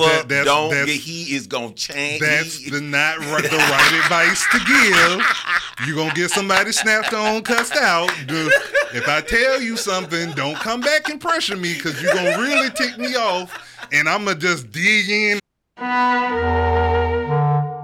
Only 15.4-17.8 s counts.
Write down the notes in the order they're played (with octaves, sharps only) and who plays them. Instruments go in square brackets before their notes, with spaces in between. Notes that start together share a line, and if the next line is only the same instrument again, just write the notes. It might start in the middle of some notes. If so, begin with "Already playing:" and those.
[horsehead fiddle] B3 B4
[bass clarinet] E2 [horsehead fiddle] A#4
[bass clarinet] D3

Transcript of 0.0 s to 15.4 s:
that- up. that's- don't. that's- he is gonna change. That's He- the not right, the right advice to give. You gonna get somebody snapped on, cussed out. If I tell you something, don't come back and pressure me because you're gonna really tick me off, and I'm gonna just dig in